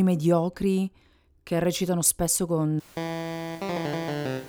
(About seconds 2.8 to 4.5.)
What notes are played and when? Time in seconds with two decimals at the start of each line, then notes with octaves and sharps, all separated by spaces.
2.97 E3
3.61 G3
3.69 F3
3.77 E3
3.85 D3
3.94 E3
4.09 D3
4.25 C3